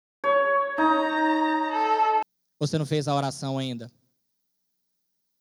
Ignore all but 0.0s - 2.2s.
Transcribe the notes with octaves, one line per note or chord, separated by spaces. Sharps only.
C#5
D#4 A#5
A4